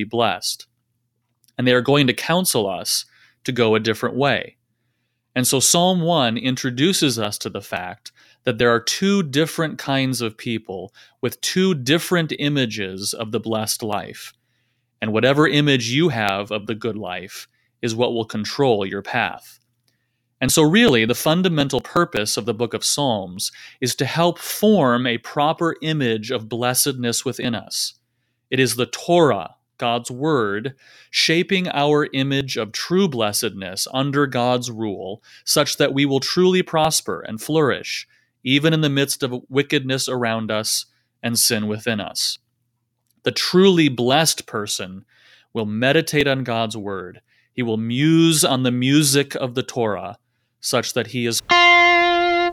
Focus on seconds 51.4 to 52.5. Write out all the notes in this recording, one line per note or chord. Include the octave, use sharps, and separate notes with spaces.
F4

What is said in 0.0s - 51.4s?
blessed. And they are going to counsel us to go a different way. And so Psalm 1 introduces us to the fact that there are two different kinds of people with two different images of the blessed life. And whatever image you have of the good life is what will control your path. And so, really, the fundamental purpose of the book of Psalms is to help form a proper image of blessedness within us. It is the Torah God's Word, shaping our image of true blessedness under God's rule, such that we will truly prosper and flourish, even in the midst of wickedness around us and sin within us. The truly blessed person will meditate on God's Word. He will muse on the music of the Torah, such that he is